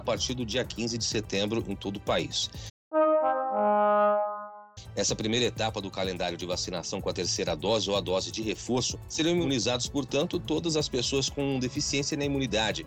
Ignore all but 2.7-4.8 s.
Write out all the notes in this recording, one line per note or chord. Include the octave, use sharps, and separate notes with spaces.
D#4
C4
G#3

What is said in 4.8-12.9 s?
Essa primeira etapa do calendário de vacinação com a terceira dose ou a dose de reforço serão imunizados, portanto, todas as pessoas com deficiência na imunidade.